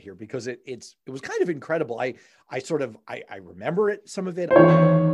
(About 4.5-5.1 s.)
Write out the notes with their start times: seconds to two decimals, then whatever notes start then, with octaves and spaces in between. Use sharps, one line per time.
4.51 C5
4.56 E2 D#3 C#5